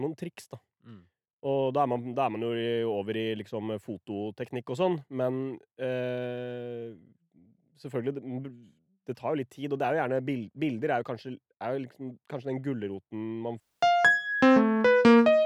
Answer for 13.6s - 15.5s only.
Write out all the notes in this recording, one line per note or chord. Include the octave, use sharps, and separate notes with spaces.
F5
G#6
C4
A3
B4
A#3
D#5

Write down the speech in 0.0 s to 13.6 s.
seg noen triks, da. Mm. Og da er man, da er man jo over i liksom fototeknikk og sånn, men øh, selvfølgelig det, det tar jo litt tid, og det er jo gjerne Bilder er jo kanskje, er jo liksom, kanskje den gulroten man